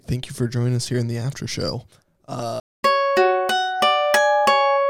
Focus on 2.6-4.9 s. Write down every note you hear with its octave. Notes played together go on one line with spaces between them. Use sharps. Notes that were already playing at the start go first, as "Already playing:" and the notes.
C#5
F#4
F#5
D5
G#5
C#5